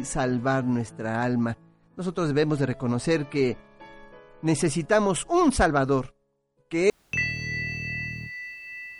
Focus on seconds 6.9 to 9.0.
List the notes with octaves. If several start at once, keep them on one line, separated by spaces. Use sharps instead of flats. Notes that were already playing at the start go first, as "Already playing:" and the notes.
D#1 B6 E7